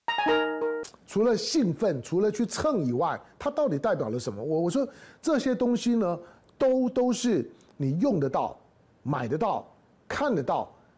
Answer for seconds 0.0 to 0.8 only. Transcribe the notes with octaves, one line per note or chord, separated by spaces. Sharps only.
A#5
G#5
D#4 A#4 A#5
A#4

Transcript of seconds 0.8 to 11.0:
除了兴奋，除了去蹭以外，它到底代表了什么？我我说这些东西呢，都都是你用得到、买得到、看得到。